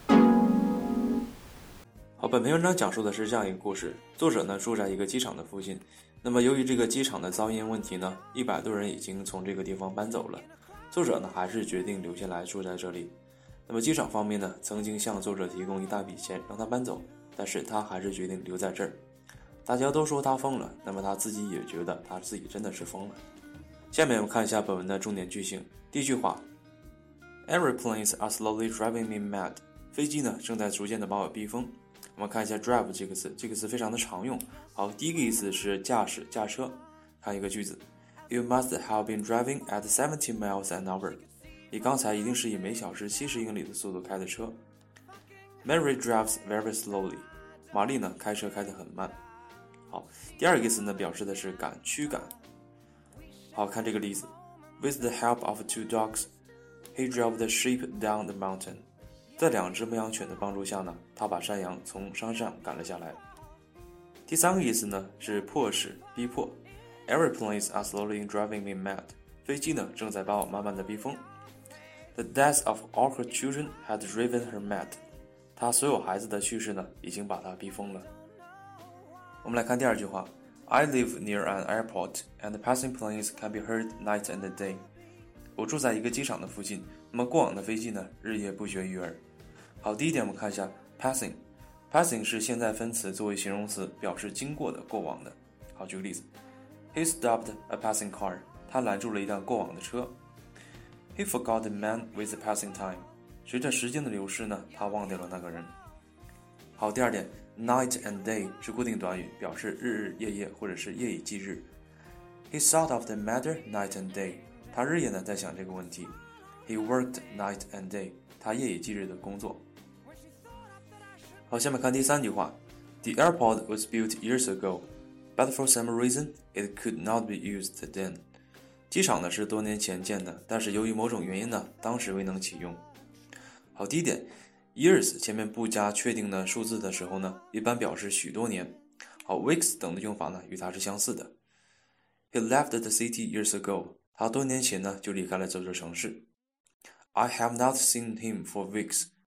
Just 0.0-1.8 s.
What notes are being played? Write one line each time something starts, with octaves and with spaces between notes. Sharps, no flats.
F#3 G#3 A#3 B3 C#4 G#4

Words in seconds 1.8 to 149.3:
好，本篇文章讲述的是这样一个故事。作者呢住在一个机场的附近。那么由于这个机场的噪音问题呢，一百多人已经从这个地方搬走了。作者呢还是决定留下来住在这里。那么机场方面呢曾经向作者提供一大笔钱让他搬走，但是他还是决定留在这儿。大家都说他疯了，那么他自己也觉得他自己真的是疯了。下面我们看一下本文的重点句型。第一句话：Airplanes are slowly driving me mad。飞机呢正在逐渐的把我逼疯。我们看一下 drive 这个词，这个词非常的常用。好，第一个意思是驾驶、驾车。看一个句子：You must have been driving at seventy miles an hour。你刚才一定是以每小时七十英里的速度开的车。Mary drives very slowly。玛丽呢开车开得很慢。好，第二个意思呢表示的是赶、驱赶。好看这个例子：With the help of two dogs, he drove the sheep down the mountain。在两只牧羊犬的帮助下呢，他把山羊从山上赶了下来。第三个意思呢是迫使、逼迫。Airplanes are slowly driving me mad。飞机呢正在把我慢慢的逼疯。The death of all her children had driven her mad。她所有孩子的去世呢已经把她逼疯了。我们来看第二句话：I live near an airport, and passing planes can be heard night and day。我住在一个机场的附近，那么过往的飞机呢日夜不绝于耳。好，第一点我们看一下 passing。passing 是现在分词作为形容词，表示经过的、过往的。好，举个例子，He stopped a passing car。他拦住了一辆过往的车。He forgot the man with the passing time。随着时间的流逝呢，他忘掉了那个人。好，第二点，night and day 是固定短语，表示日日夜夜或者是夜以继日。He thought of the matter night and day。他日夜呢在想这个问题。He worked night and day。他夜以继日的工作。好，下面看第三句话：The airport was built years ago, but for some reason it could not be used then。机场呢是多年前建的，但是由于某种原因呢，当时未能启用。好，第一点，years 前面不加确定的数字的时候呢，一般表示许多年。好，weeks 等的用法呢与它是相似的。He left the city years ago。他多年前呢就离开了这座城市。I have not seen him for weeks。